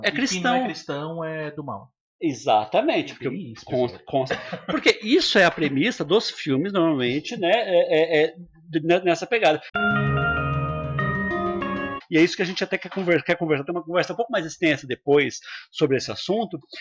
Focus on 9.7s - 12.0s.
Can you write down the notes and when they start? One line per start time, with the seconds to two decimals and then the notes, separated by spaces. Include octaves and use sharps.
9.75 G#3 F5
9.91 C#3
9.96 D#5
10.07 D#2
10.17 D#2 F5
10.37 C#3 D#5
10.53 D#2
10.69 D#2
10.84 C#3
10.99 G3 D#5
11.15 G3
11.31 F4
11.46 G3
11.61 C#4 C#5
11.76 C#4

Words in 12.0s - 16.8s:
E é isso que a gente até quer conversar, quer conversar, ter uma conversa um pouco mais extensa depois sobre esse assunto.